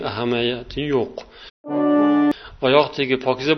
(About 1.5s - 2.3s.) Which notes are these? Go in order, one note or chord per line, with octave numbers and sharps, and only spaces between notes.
B2 D3 F#3 D4
G#2 G#3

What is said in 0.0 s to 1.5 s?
ahamiyati yo'q.